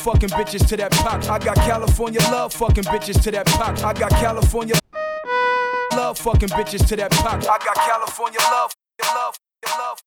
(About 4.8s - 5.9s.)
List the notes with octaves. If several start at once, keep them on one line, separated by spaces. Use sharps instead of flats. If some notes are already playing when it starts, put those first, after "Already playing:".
D#5
B4